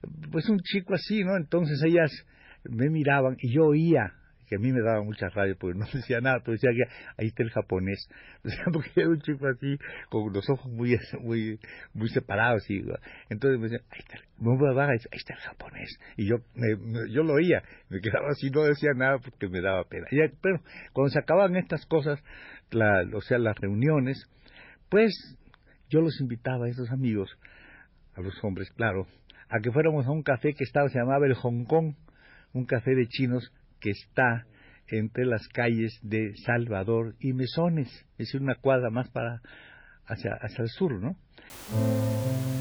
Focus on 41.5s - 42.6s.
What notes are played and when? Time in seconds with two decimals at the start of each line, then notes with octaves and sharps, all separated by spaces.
41.70 A2 C4
42.21 C3